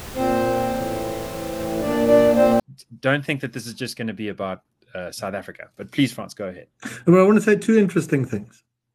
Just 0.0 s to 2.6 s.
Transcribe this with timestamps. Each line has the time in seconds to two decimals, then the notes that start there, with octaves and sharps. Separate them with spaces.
0.16 A#2 C4 C5
0.71 A2 E3
1.26 A2 E3
1.80 A#2 D4 D5
2.07 D4 D5
2.35 A#2 C4 C5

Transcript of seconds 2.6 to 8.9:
Don't think that this is just going to be about uh, South Africa. But please, Frans, go ahead. Well, I want to say two interesting things.